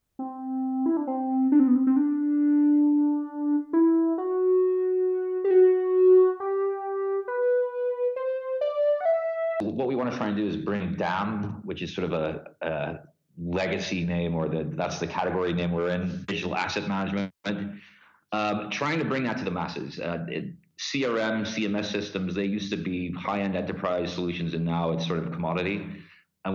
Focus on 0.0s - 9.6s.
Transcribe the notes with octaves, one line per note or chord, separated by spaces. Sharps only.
C4
E4
D4
C4
D4
C4
B3
C4
C4
D4
E4
F#4
G4
F#4
G4
B4
C5
D5
F#5
E5